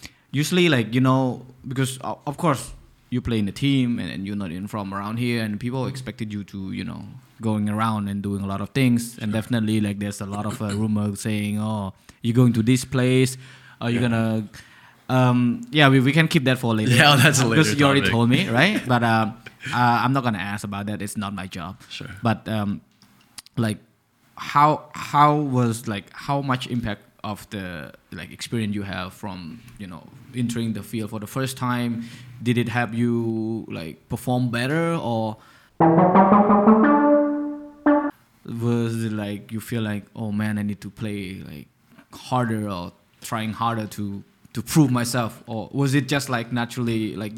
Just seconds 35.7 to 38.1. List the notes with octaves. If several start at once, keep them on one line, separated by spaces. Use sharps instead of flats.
E3
F#3
G3
G#3
G#3
A3
D4
D4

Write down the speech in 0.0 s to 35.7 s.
usually, like you know, because of course you play in a team and, and you're not in from around here, and people expected you to, you know, going around and doing a lot of things, and definitely like there's a lot of uh, rumor saying, oh, you're going to this place, are you Yeah. gonna um, yeah, we, we can keep that for later. Yeah, that's a because you already topic. told me, right? But um, uh, I'm not gonna ask about that. It's not my job. Sure. But um, like, how how was like how much impact of the like experience you have from you know entering the field for the first time? Did it help you like perform better, or